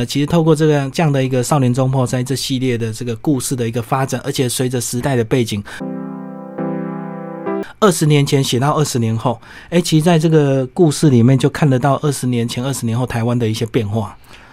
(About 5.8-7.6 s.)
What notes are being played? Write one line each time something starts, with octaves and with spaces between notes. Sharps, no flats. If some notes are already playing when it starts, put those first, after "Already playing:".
Already playing: E3 G3 C4
E3 G3 C4
G3 E4 G4